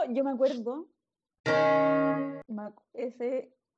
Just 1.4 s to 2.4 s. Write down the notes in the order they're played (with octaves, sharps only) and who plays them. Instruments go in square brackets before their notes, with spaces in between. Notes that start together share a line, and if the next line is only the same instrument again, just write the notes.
[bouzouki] D#3 C#4